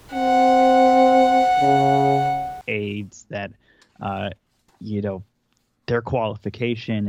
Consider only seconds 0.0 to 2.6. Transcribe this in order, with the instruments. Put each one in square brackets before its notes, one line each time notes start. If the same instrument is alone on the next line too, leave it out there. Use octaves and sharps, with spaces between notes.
[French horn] C4 [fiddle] F#5
[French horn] C#3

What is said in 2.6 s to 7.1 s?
aides that, uh, you know, their qualification